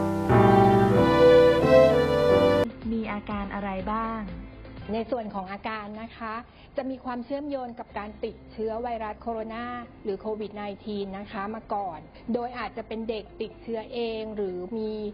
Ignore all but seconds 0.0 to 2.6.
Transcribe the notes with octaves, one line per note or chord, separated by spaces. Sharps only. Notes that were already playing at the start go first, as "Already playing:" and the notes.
Already playing: G2 E3 G3 D4
B1 A2 G3 G4
D2 C3 E3 B4 D5
E2 D3 A3 C4 C5 E5
B4 D5
A1 G2 F3 C4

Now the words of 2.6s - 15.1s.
มีอาการอะไรบ้างในส่วนของอาการนะคะจะมีความเชื่อมโยงกับการติดเชื้อไวรัสโคโรนาหรือโควิด -19 นะคะมาก่อน โดยอาจจะเป็นเด็กติดเชื้อเอง หรือมี